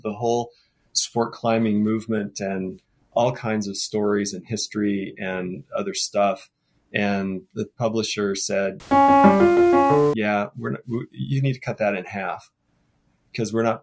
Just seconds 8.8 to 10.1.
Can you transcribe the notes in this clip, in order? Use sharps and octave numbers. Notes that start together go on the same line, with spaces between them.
C#4
C#4
G3
F4
F4
C#4
D3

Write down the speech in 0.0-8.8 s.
the whole sport climbing movement and all kinds of stories and history and other stuff. And the publisher said,